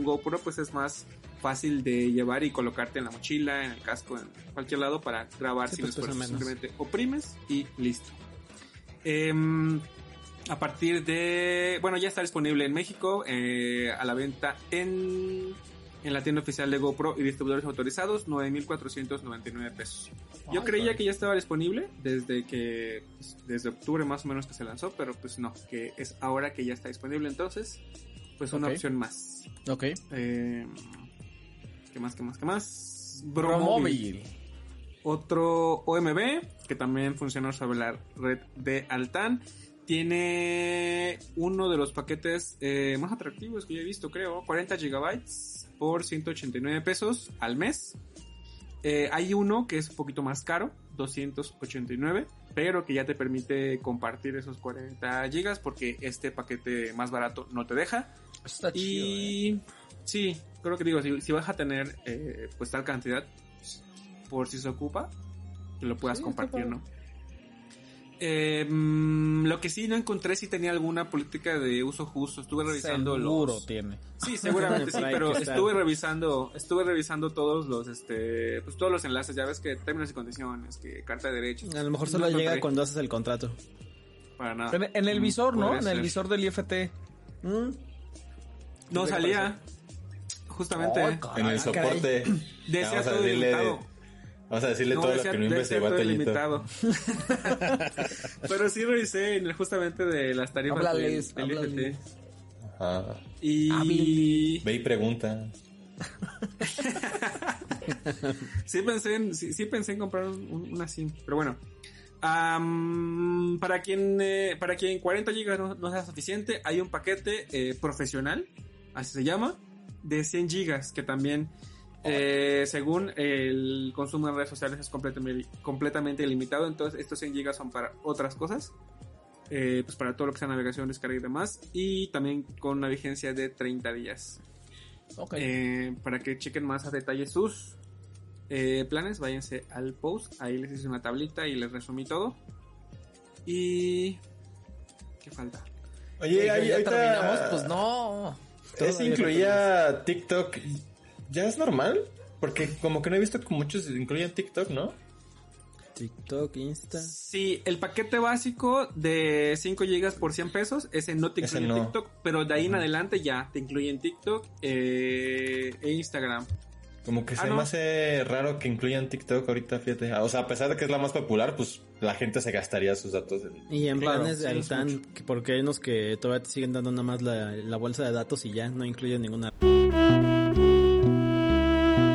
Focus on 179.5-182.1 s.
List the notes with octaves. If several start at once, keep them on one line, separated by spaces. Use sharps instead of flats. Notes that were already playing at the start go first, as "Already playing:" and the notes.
C#2 F#4
E4
B2 B3
E4
C#2 F#4
B2 B3 E4
C#2
B2 B3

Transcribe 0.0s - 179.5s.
GoPro pues es más fácil de llevar y colocarte en la mochila, en el casco, en cualquier lado para grabar Sí, sin pues, esfuerzo. Simplemente oprimes y listo. Em, a partir de... Bueno, ya está disponible en México eh, a la venta en, en la tienda oficial de GoPro y distribuidores autorizados, 9.499 pesos. Yo creía que ya estaba disponible desde que... pues, desde octubre más o menos que se lanzó, pero pues no, que es ahora que ya está disponible entonces, pues una opción más. Ok. Eh, ¿Qué más, qué más, qué más? Bromóvil. Otro OMB que también funciona sobre la red de Altan. Tiene uno de los paquetes eh, más atractivos que yo he visto, creo. 40 gigabytes por 189 pesos al mes. Eh, hay uno que es un poquito más caro, 289, pero que ya te permite compartir esos 40 gigas porque este paquete más barato no te deja. Está chido. ¿eh? Y sí, creo que digo, si, si vas a tener eh, pues tal cantidad, por si se ocupa, que lo puedas Sí, compartir, ¿no? Eh, mm, lo que sí no encontré si tenía alguna política de uso justo. Estuve revisando Seguro los. tiene. Sí, seguramente sí, pero estuve revisando, estuve revisando todos los, este, pues todos los enlaces. Ya ves que términos y condiciones, que carta de derechos. A lo mejor solo No llega encontré cuando haces el contrato. para nada. En, en el visor, ¿no? En el visor del IFT. Mm, No salía. Justamente. En el soporte. decía todo. Vamos a decirle No, todo decía- lo que no investigó ilimitado. Pero sí revisé en el- justamente de las tarifas del, Háblales, del háblales. IFT. Ajá. Y. Ve y pregunta. sí pensé en, sí, sí pensé en comprar un, un- una SIM, pero bueno. Para quien eh, para quien 40 GB no, no sea suficiente, hay un paquete eh, profesional, así se llama, de 100 GB que también eh, según el consumo en redes sociales es completamente, completamente ilimitado, entonces estos 100 GB son para otras cosas. eh, pues para todo lo que sea navegación, descarga y demás, y también con una vigencia de 30 días. Ok. Eh, para que chequen más a detalle sus eh, planes, váyanse al post. Ahí les hice una tablita y les resumí todo. Y. ¿Qué falta? Oye, ahí, ya ahorita- terminamos, pues no. ¿Ese incluía TikTok? ¿Ya es normal? Porque como que no he visto que muchos incluyen TikTok, ¿no? TikTok, Insta. Sí, el paquete básico de 5 GB por 100 pesos, ese no te incluye no. TikTok, pero de ahí en adelante ya te incluyen TikTok eh, e Instagram. Como que Ah, se no. me hace raro que incluyan TikTok ahorita, fíjate. O sea, a pesar de que es la más popular, pues la gente se gastaría sus datos. en- Y en Claro, planes de sí, que- porque hay unos que todavía te siguen dando nada más la, la bolsa de datos y ya no incluyen ninguna